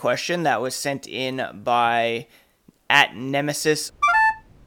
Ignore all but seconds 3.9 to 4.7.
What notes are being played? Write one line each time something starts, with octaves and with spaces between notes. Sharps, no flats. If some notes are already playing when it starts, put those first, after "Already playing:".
D6
F5
A5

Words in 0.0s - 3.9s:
question that was sent in by at nemesis